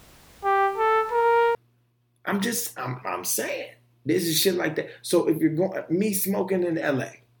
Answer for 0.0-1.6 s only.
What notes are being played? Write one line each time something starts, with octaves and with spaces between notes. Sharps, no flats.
G4
A4
A#4